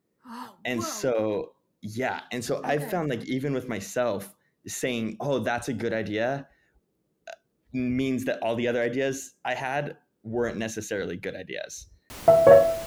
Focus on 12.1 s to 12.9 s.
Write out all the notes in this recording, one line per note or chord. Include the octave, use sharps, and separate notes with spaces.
E5
C#5
E5